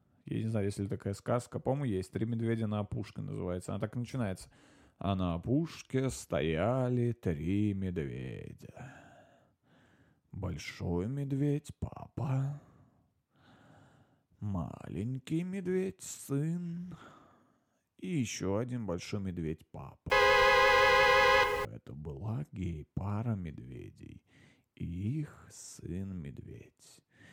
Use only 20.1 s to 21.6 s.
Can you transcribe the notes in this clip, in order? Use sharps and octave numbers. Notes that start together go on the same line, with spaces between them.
G#4 B4 C5